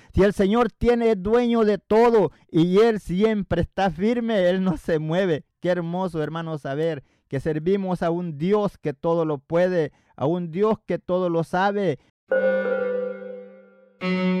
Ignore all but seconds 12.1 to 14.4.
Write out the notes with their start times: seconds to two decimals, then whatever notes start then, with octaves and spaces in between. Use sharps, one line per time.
12.32 G3 C5
12.65 B4
14.01 F#3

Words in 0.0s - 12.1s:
Si el Señor tiene dueño de todo y Él siempre está firme, Él no se mueve. Qué hermoso, hermano, saber que servimos a un Dios que todo lo puede, a un Dios que todo lo sabe,